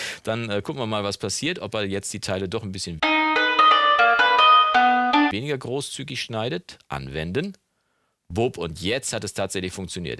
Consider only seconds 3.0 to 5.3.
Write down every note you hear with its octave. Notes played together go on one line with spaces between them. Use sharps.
D#4
B4
D#5
D5
A#3
B4
D#5
B3
D4